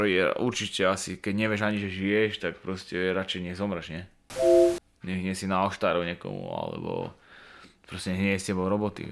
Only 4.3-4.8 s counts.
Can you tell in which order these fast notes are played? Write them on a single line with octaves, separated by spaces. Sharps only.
C5 E5 F4